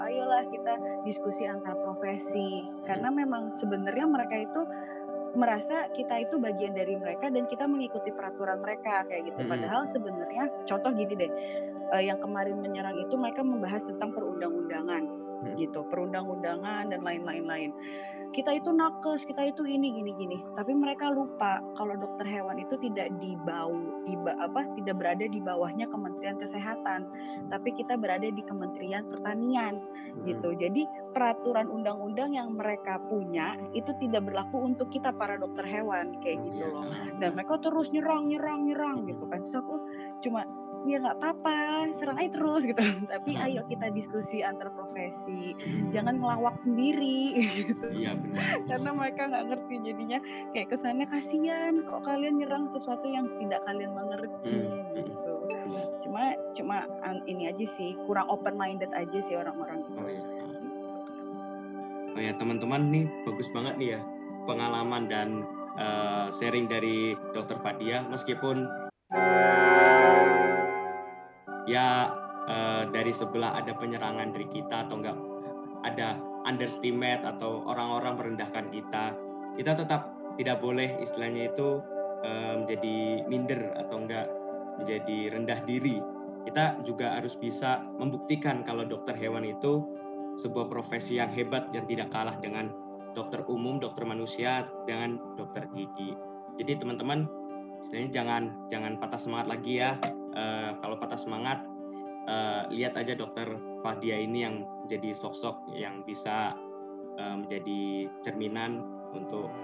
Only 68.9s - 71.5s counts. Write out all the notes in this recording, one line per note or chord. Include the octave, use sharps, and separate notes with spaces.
F#2 C3 F#3 C5 F#5 G#5